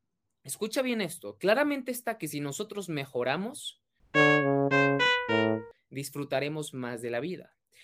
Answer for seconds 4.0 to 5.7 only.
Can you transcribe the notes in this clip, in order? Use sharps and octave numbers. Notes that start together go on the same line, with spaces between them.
D3 C#5
C#3
C#3 C5
B4
A2 A#4